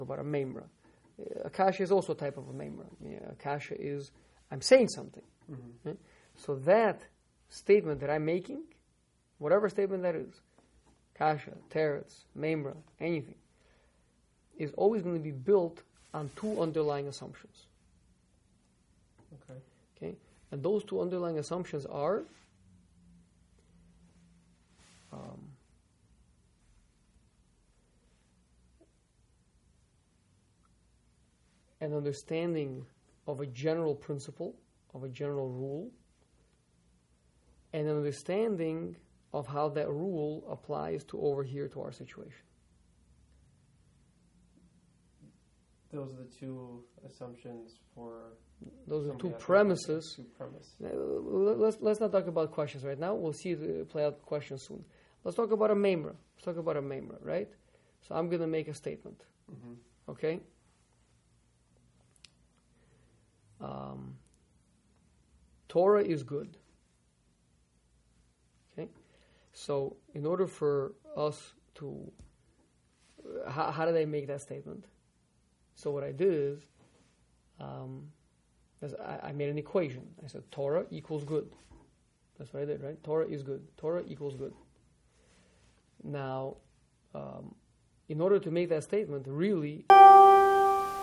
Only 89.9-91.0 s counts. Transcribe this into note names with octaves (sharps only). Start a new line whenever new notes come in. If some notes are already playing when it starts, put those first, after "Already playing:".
Already playing: G4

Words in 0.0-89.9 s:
about a memra. Akasha is also a type of a memra. Akasha is I'm saying something. Mm-hmm. Right? So that statement that I'm making, whatever statement that is, kasha, teretz, memra, anything, is always going to be built on two underlying assumptions. Okay. Okay? And those two underlying assumptions are um, an understanding of a general principle, of a general rule, and an understanding of how that rule applies to over here to our situation. Those are the two assumptions for. Those are two premises. Two premise. Let's let's not talk about questions right now. We'll see the play out questions soon. Let's talk about a memra. Let's talk about a memra, right? So I'm going to make a statement. Mm-hmm. Okay. Um, Torah is good. So, in order for us to, uh, how, how, did I make that statement? So, what I did is, um, I, I, made an equation. I said Torah equals good. That's what I did, right? Torah is good. Torah equals good. Now, um, in order to make that statement, really,